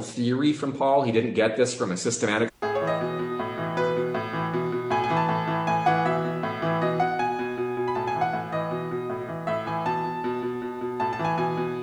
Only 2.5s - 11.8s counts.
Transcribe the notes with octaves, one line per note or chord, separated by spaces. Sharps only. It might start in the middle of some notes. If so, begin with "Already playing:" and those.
A2 G#4
C#5
E3
D#5
B2
B2
A2
E3
B2 B4
B2
A2
E3
B2
B2
A2 G#5
G#5
E3
A5
A2
E3
A2 G#5
E3 F#5
B2 E5
B2
A2
E3
B2 D#5
B2 F#5
B2 G#5
B2
B2
B2
B5
A2 A5
G#5
E3
F#5
A2
E3 D#5
B2
B2
A2
E3
A2 E5
E3 G#5
B2 A5
B2
B2
B2
B2
B2
A2 A5
A5
E3
G#5
B2 G#5
B2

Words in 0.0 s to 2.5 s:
theory from Paul. He didn't get this from a systematic